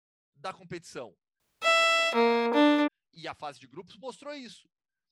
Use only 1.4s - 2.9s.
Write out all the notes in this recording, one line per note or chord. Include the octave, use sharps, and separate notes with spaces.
E5
A#3
D4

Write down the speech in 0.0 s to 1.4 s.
da competição.